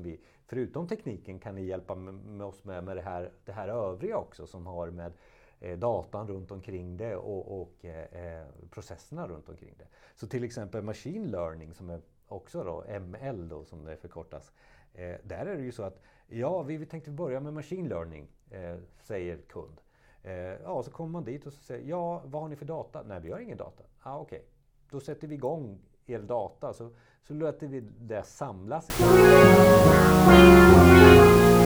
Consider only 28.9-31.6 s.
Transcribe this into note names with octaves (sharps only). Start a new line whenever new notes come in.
A#1 A#2 F3 F4
F#4
G#4
C#5
A#1 G#2 F#3
D#2 D#3 F#3
C#2 C#3 F#3 F4
F2 C3 F3 F#4
F4
F#4
G#4
A#1 A#2 F3 G#4